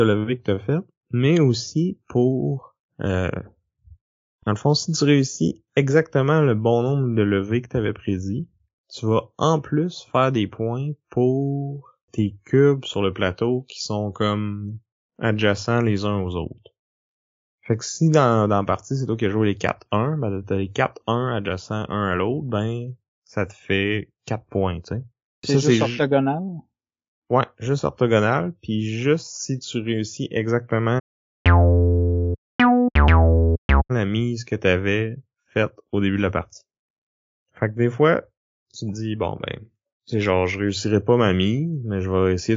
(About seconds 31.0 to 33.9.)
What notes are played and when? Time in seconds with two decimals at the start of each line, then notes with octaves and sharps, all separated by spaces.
31.46 F2
32.60 B3
32.95 D2
33.08 E2
33.69 C#2